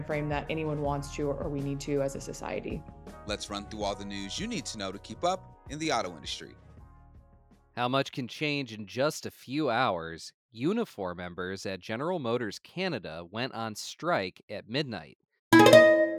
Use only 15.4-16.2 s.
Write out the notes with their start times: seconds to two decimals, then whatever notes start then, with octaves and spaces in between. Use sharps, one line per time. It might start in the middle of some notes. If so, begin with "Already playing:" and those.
15.53 E4
15.59 G#4
15.66 C5
15.73 D#5